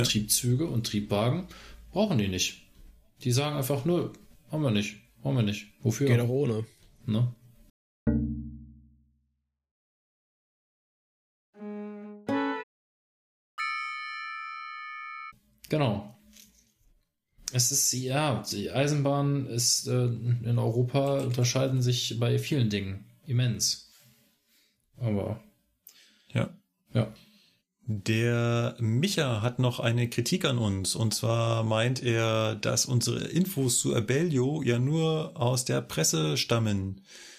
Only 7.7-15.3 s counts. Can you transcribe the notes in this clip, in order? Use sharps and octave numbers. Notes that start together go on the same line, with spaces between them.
C#2 C3 A3 A#3 D4
G#3
C#4 A4 B4
D#6 E6 A6 C#7 D7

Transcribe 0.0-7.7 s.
Triebzüge und Triebwagen, brauchen die nicht. Die sagen einfach, nö, haben wir nicht, haben wir nicht. Wofür? Geht auch ohne. Ne?